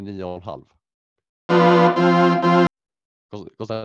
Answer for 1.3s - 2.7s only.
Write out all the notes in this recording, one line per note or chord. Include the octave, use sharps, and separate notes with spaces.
F3 B3 D4 F4
F3 C4 F4
F3 C4 F4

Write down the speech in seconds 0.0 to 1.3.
9,5.